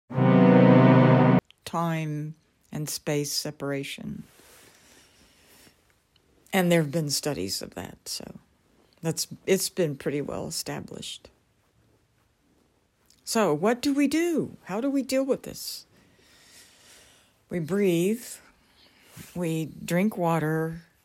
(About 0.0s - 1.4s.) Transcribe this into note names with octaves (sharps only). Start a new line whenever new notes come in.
C3 D#3 F#3 B3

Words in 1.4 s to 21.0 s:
time and space separation. And there have been studies of that, so that's it's been pretty well established. So, what do we do? How do we deal with this? We breathe, we drink water,